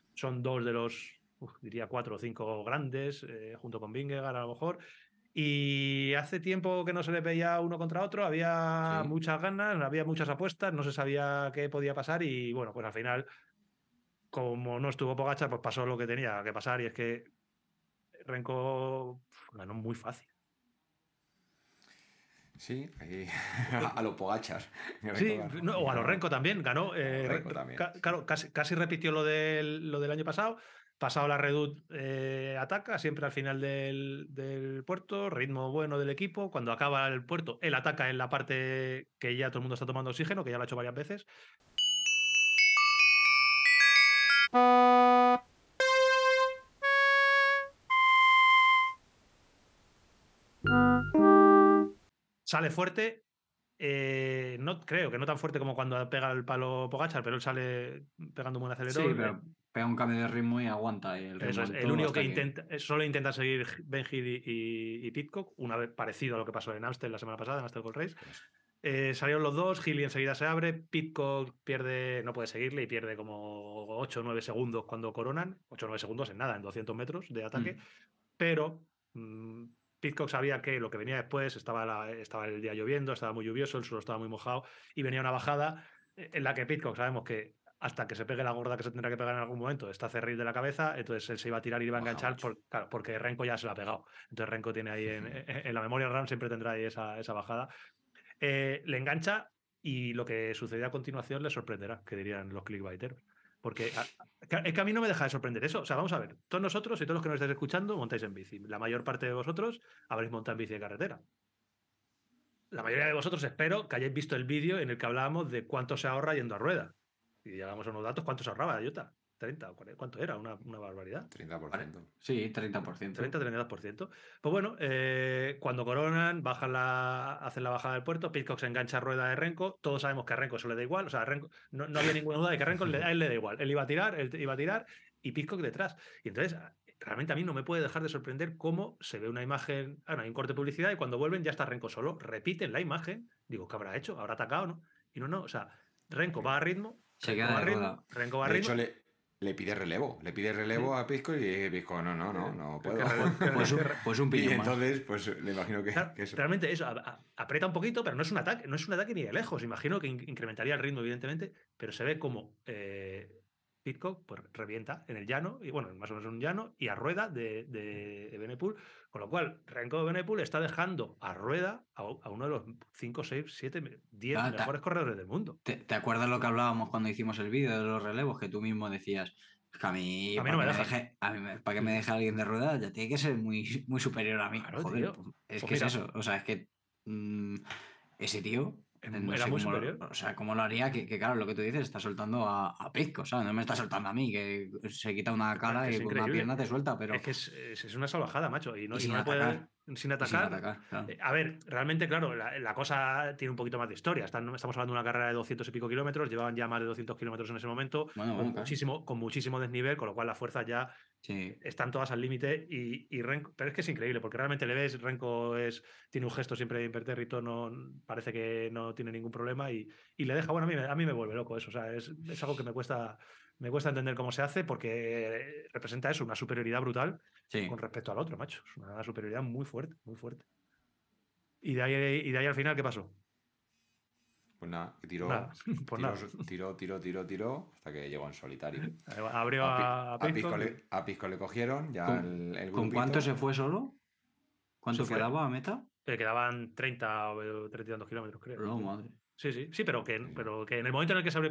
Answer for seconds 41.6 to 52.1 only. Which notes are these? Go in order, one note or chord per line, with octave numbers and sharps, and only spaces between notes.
F#7
E7
E7
C#7
D6
D#7
D7
B6
G#6
C#7
F6
B3
C5
C#5
C6
G1 B3 F6
G#3 D#4 G4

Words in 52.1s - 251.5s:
Sale fuerte, eh, no creo que no tan fuerte como cuando pega el palo Pogachar, pero él sale pegando un buen Sí, acelerón. pero pega un cambio de ritmo y aguanta. el Eso es, ritmo el único que intenta, eh, solo intenta seguir Ben Hill y, y- y Pitcock, una vez parecido a lo que pasó en Amstel la semana pasada, en Amstel Gold Race. Eh, salieron los dos, Hill enseguida se abre, Pitcock pierde, no puede seguirle y pierde como 8 o 9 segundos cuando coronan, 8 o 9 segundos en nada, en 200 metros de ataque, Mm. pero mm, Pitcock sabía que lo que venía después, estaba, la- estaba el día lloviendo, estaba muy lluvioso, el suelo estaba muy mojado y venía una bajada eh, en la que Pitcock sabemos que hasta que se pegue la gorda que se tendrá que pegar en algún momento, está cerril de la cabeza, entonces él se iba a tirar y iba a enganchar mucho. por- claro, porque Renko ya se la ha pegado. Entonces Renko tiene ahí en, en la memoria RAM siempre tendrá ahí esa, esa bajada. Eh, le engancha y lo que sucede a continuación le sorprenderá, que dirían los clickbaiters. Porque a- que- es que a mí no me deja de sorprender eso. O sea, vamos a ver, todos nosotros y todos los que nos estáis escuchando montáis en bici. La mayor parte de vosotros habréis montado en bici de carretera. La mayoría de vosotros espero que hayáis visto el vídeo en el que hablábamos de cuánto se ahorra yendo a rueda. Y llegamos a unos datos, ¿cuánto se ahorraba de Iota? 30 o 40, ¿cuánto era? Una, una barbaridad. 30%. Sí, 30%. 30-32%. Pues bueno, eh, cuando coronan, bajan la, hacen la bajada del puerto, Pitcock se engancha a rueda de Renko, todos sabemos que a Renko eso le da igual, o sea, a Renko, no, no había ninguna duda de que a Renko le, a él le da igual, él iba a tirar, él iba a tirar y Pitcock detrás. Y entonces, realmente a mí no me puede dejar de sorprender cómo se ve una imagen, ah, no, hay un corte de publicidad y cuando vuelven ya está Renko solo, repiten la imagen, digo, ¿qué habrá hecho? ¿Habrá atacado no? Y no, no, o sea, Renko va a ritmo, Se Renko queda rueda. Renko De hecho, le, le pide relevo. Le pide relevo a Pisco y Pisco, no, no, no, no puedo. Pues un, pues un Y entonces, pues le imagino que, Claro, que eso. Realmente eso, a- a- aprieta un poquito, pero no es un ataque, no es un ataque ni de lejos. Imagino que in- incrementaría el ritmo, evidentemente, pero se ve como eh, Pitcock pues, revienta en el llano, y bueno, más o menos en un llano, y a rueda de, de, de Benepool, con lo cual Renko de Benepool está dejando a rueda a, a uno de los 5, 6, 7, 10 Ah, ta- mejores corredores del mundo. ¿Te, te acuerdas lo que hablábamos cuando hicimos el vídeo de los relevos? Que tú mismo decías, Es que a mí, A mí no me deja. deje, a mí me- para que me deje alguien de ruedas, ya tiene que ser muy, muy superior a mí. Claro, Joder, tío. pues, es Pues que mira. es eso. O sea, es que mm, ese tío. Era no muy lo- superior. o sea, ¿cómo lo haría? Que, que, claro, lo que tú dices, está soltando a, a Pizco, ¿sabes? No me está soltando a mí, que se quita una cara es y con una pierna te suelta, pero. Es que es, una salvajada, macho. Y no, Y y no le atacar. sin atacar. claro. Eh, A ver, realmente, claro, la, la cosa tiene un poquito más de historia. Están- estamos hablando de una carrera de 200 y pico kilómetros, llevaban ya más de 200 kilómetros en ese momento, Bueno, con, bueno, claro. muchísimo, con muchísimo desnivel, con lo cual las fuerzas ya Sí. están todas al límite. Y, y Renko- pero es que es increíble, porque realmente le ves, Renko es, tiene un gesto siempre impertérrito, no, parece que no tiene ningún problema y, y le deja. Bueno, a mí, me- a mí me vuelve loco eso. O sea, es, es algo que me cuesta, me cuesta entender cómo se hace, porque representa eso, una superioridad brutal Sí. con respecto al otro, macho. Es una superioridad muy fuerte, muy fuerte. Y de ahí, y de ahí al final, ¿qué pasó? Pues nada, que tiró, Nada, pues tiró, nada. tiró, tiró, tiró, tiró, hasta que llegó en solitario. Abrió a, Pisco le, a Pisco le cogieron, ya ¿Con- el, el ¿Con grupito. cuánto se fue solo? ¿Cuánto quedaba a meta? Le quedaban 30 o 30 y tantos kilómetros, creo. No, madre. Sí, sí, sí, pero que, pero que en el momento en el que se abrió